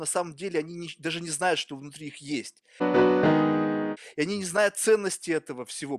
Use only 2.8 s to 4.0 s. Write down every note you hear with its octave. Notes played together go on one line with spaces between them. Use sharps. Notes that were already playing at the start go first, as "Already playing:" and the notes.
Already playing: F#3 B3 D4 F#4 B4
F#3 B3 D4 F#4 B4
D#3 G#3 B3 D#4 G#4